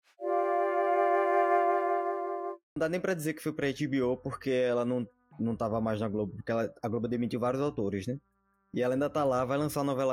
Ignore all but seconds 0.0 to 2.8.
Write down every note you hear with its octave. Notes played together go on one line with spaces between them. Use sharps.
F4 G4 D5 F5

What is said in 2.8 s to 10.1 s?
dá nem pra dizer que foi pra HBO porque ela não, não tava mais na Globo, porque ela, a Globo demitiu vários autores, né? E ela ainda tá lá, vai lançar a novela